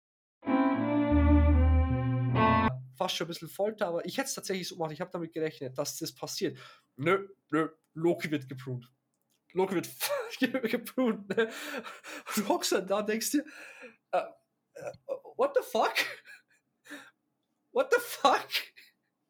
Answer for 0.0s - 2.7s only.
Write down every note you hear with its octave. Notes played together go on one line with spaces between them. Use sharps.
C4 C#4 E4
A#2 D4
D#2
C4
B2
F2 A#2 A3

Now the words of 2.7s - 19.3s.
Äh, fast schon ein bisschen Folter, aber ich hätte es tatsächlich so gemacht. Ich habe damit gerechnet, dass das passiert. Nö, nö, Loki wird geprunt. Loki wird geprunt, ne? Und du hockst dann da und denkst dir, uh, uh, what the fuck? What the fuck?